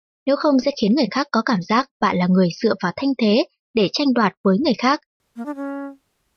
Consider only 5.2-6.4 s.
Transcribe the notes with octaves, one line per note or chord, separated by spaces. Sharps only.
A#3
D4
C#4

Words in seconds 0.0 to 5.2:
nếu không sẽ khiến người khác có cảm giác bạn là người dựa vào thanh thế để tranh đoạt với người khác,